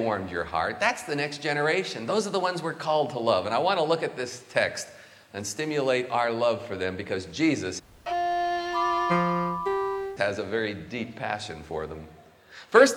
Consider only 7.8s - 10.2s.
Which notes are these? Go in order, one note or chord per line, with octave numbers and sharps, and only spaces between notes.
F4 F5
B5 D6
F3
G4